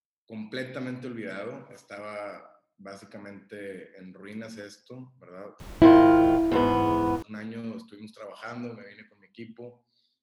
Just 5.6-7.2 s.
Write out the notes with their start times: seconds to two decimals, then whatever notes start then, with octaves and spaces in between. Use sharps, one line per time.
5.82 G#2 D#3 E4 F4
6.51 E2 G#2 B3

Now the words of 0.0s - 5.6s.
completamente olvidado. Estaba básicamente en ruinas esto, ¿verdad?